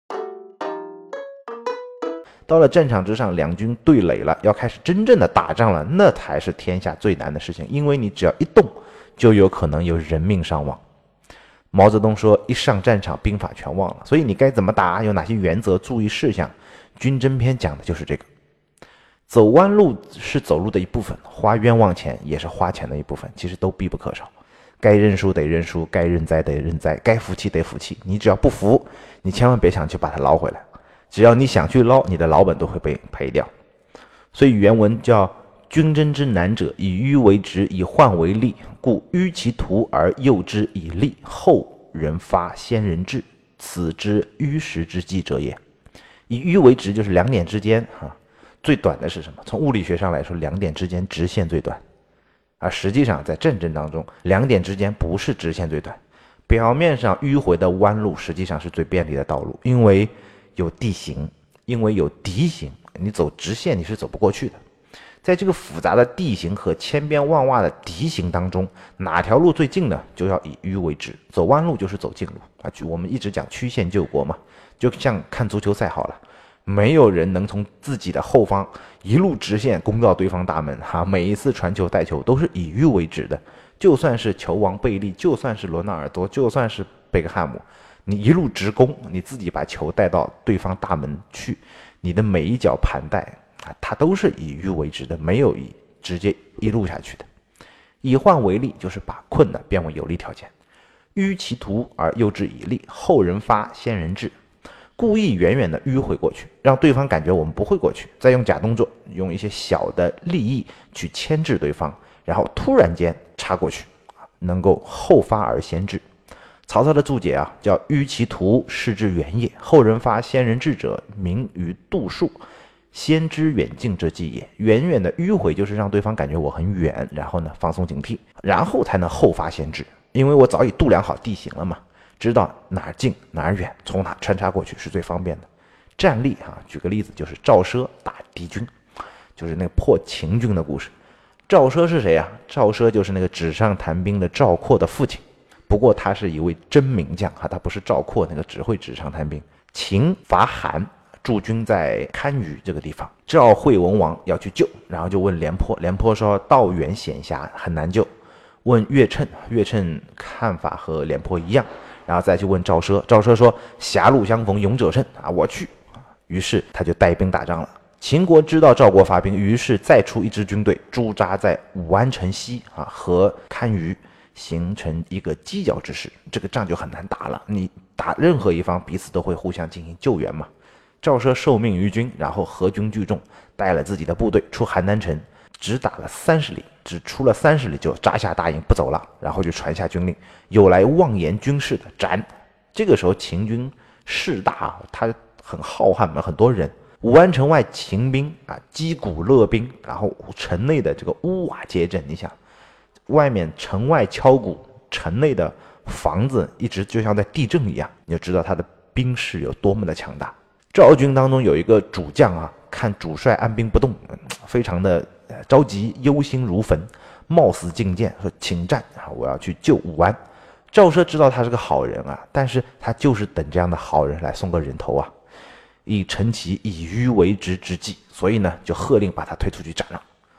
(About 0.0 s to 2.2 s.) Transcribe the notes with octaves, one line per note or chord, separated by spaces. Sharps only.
G3 A3 F#4
F3 G3 D#4
C#5
A#3
B4
E4 B4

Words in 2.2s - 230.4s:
到了战场之上，两军对垒了，要开始真正的打仗了，那才是天下最难的事情。因为你只要一动，就有可能有人命伤亡。毛泽东说：“一上战场，兵法全忘了。”所以你该怎么打，有哪些原则、注意事项？军争篇讲的就是这个。走弯路是走路的一部分，花冤枉钱也是花钱的一部分，其实都必不可少。该认输得认输，该认栽得认栽，该服气得服气。你只要不服，你千万别想去把它捞回来。只要你想去捞，你的老本都会被赔掉。所以原文叫“军争之难者，以迂为直，以患为利。故迂其途而诱之以利，后人发，先人至，此之迂时之计者也。以迂为直，就是两点之间，哈。最短的是什么？从物理学上来说，两点之间直线最短，而实际上在战争当中，两点之间不是直线最短。表面上迂回的弯路实际上是最便利的道路，因为有地形，因为有敌形，你走直线你是走不过去的。在这个复杂的地形和千变万化的敌形当中，哪条路最近呢？就要以迂为直，走弯路就是走近路啊！就我们一直讲曲线救国嘛，就像看足球赛好了。没有人能从自己的后方一路直线攻到对方大门，哈！每一次传球带球都是以迂为直的。就算是球王贝利，就算是罗纳尔多，就算是贝克汉姆，你一路直攻，你自己把球带到对方大门去，你的每一脚盘带啊，它都是以迂为直的，没有以直接一路下去的。以患为利，就是把困难变为有利条件。迂其途而诱之以利，后人发，先人至。故意远远的迂回过去，让对方感觉我们不会过去，再用假动作，用一些小的利益去牵制对方，然后突然间插过去，能够后发而先至。曹操的注解啊，叫“迂其图，失之远也。后人发先人至者，名于度数。先知远近之计也。远远的迂回，就是让对方感觉我很远，然后呢放松警惕，然后才能后发先至。因为我早已度量好地形了嘛，知道哪儿近哪儿远，从哪穿插过去是最方便的。战例啊，举个例子，就是赵奢打敌军，就是那破秦军的故事。赵奢是谁啊？赵奢就是那个纸上谈兵的赵括的父亲。不过他是一位真名将哈，他不是赵括那个只会纸上谈兵。秦伐韩，驻军在堪舆这个地方，赵惠文王要去救，然后就问廉颇，廉颇说道远险狭，很难救。问岳称，岳称看法和廉颇一样，然后再去问赵奢，赵奢说狭路相逢勇者胜啊，我去。于是他就带兵打仗了。秦国知道赵国发兵，于是再出一支军队驻扎在武安城西啊和堪舆。形成一个犄角之势，这个仗就很难打了。你打任何一方，彼此都会互相进行救援嘛。赵奢受命于军，然后合军聚众，带了自己的部队出邯郸城，只打了三十里，只出了三十里就扎下大营不走了，然后就传下军令，有来妄言军事的斩。这个时候秦军势大，他很浩瀚嘛，很多人。武安城外秦兵啊，击鼓勒兵，然后城内的这个屋瓦皆震。你想。外面城外敲鼓，城内的房子一直就像在地震一样，你就知道他的兵势有多么的强大。赵军当中有一个主将啊，看主帅按兵不动，非常的着急，忧心如焚，冒死进谏说：“请战啊，我要去救武安。”赵奢知道他是个好人啊，但是他就是等这样的好人来送个人头啊，以成其以迂为直之计，所以呢，就喝令把他推出去斩了。